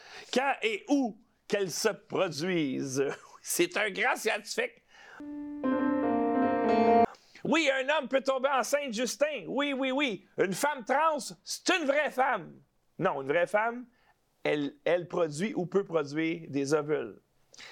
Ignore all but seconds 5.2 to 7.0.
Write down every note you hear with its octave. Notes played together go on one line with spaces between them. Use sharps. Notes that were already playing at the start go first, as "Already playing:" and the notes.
Already playing: D4
C4
D4
C4
A#3
C4
A#3
A3
A#3
A#3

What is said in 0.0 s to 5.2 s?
quand et où qu'elle se produise. C'est un grand scientifique.